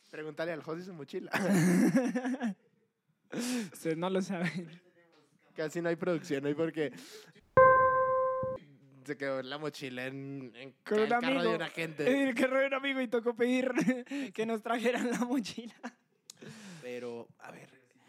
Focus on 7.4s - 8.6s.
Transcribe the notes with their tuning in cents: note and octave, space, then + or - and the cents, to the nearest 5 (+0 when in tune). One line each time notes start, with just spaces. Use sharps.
C5 -10